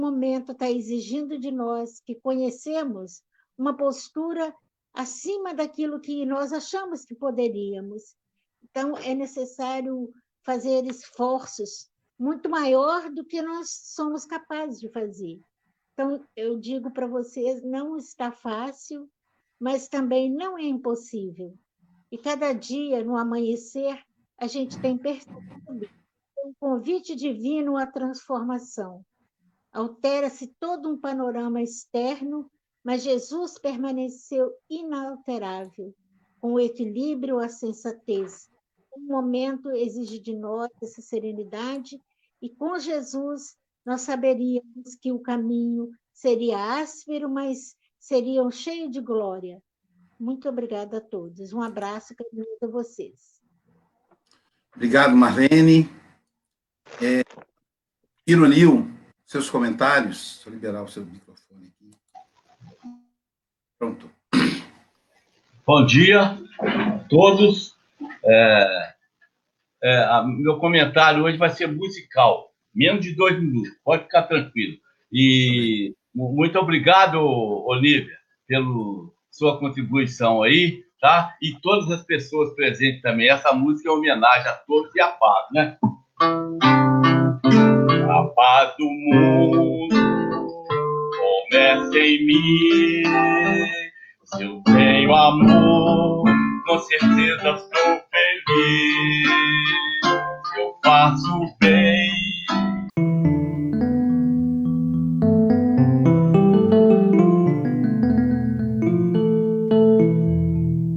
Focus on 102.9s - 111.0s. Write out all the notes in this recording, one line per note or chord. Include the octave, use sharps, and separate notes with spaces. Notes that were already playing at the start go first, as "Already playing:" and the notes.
D3 E3 E4
F2 D3 D4
D3
A3
F2 B3
E3
F2
E3
E3
G2 A3
G2 B3
G2 C3 C4
G2 E3 E4
D3 G3 G4
A3 A4
F3
A3 A4
F3 G3 G4
E4
D3 F3 F4
B2 D3 D4
B3
B2
A3
E2 B3
A3
B3
B2 A3
A2 A3
E4
E3 F3 F4
E3 A3 A4
E3
B2 A3 A4
B2 E3 E4
E2
B2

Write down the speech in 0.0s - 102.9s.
momento está exigindo de nós que conhecemos uma postura acima daquilo que nós achamos que poderíamos. Então, é necessário fazer esforços muito maior do que nós somos capazes de fazer. Então, eu digo para vocês, não está fácil, mas também não é impossível. E cada dia, no amanhecer, a gente tem percebido um convite divino à transformação. Altera-se todo um panorama externo, mas Jesus permaneceu inalterável, com o equilíbrio, a sensatez. Um momento exige de nós essa serenidade, e com Jesus nós saberíamos que o caminho seria áspero, mas seria cheio de glória. Muito obrigada a todos. Um abraço carinhoso a vocês. Obrigado, Marlene. É, seus comentários. Deixa eu liberar o seu microfone aqui. Pronto. Bom dia a todos. É, é, a, meu comentário hoje vai ser musical, menos de dois minutos, pode ficar tranquilo. E muito obrigado, Olivia, pela sua contribuição aí, tá? E todas as pessoas presentes também. Essa música é homenagem a todos e a paz, né? A paz do mundo começa em mim. Se eu tenho amor, com certeza sou feliz. Eu faço bem